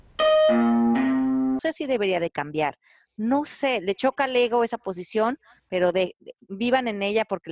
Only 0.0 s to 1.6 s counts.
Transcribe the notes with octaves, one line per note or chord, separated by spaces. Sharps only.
D#5
A#2
C3